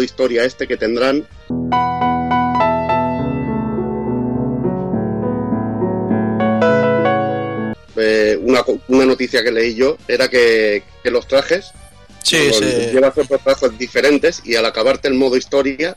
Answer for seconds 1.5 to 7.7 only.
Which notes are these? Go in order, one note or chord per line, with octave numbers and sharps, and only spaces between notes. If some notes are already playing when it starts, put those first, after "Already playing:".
Already playing: E2 B2
B3 F#5 B5
E2 F#5 B5
B2 F#5 B5
B5
E2 E5 A5
B2 E5 A5
C#2
A3
F#4
B2
C#2
F#3
A2
B3
A2
F#3
A2
A3 C#5 F#5
B4 E5
C#3
B4 E5
E4
C#5 F#5
B4
A3